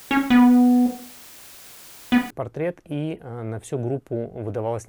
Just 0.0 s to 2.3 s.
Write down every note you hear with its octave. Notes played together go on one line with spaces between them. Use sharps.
C#4
B3
B3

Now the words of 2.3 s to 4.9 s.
портрет, и э, на всю группу выдавалась